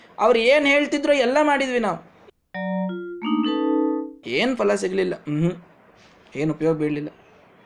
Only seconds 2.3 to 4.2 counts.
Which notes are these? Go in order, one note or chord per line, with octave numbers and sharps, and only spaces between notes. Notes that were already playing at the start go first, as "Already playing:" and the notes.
F#3 D5 A#5
F4
A3 A#3 D4 D#4
C#4 D#4 A4 B4 A5